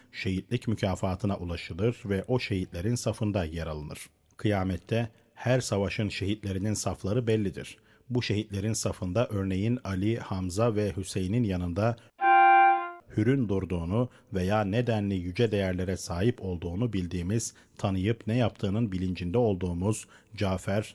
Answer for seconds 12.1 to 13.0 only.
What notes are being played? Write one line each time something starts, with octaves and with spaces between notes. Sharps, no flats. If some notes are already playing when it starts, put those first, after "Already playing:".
F4 G5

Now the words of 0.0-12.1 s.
şehitlik mükafatına ulaşılır ve o şehitlerin safında yer alınır. Kıyamette her savaşın şehitlerinin safları bellidir. Bu şehitlerin safında örneğin Ali, Hamza ve Hüseyin'in yanında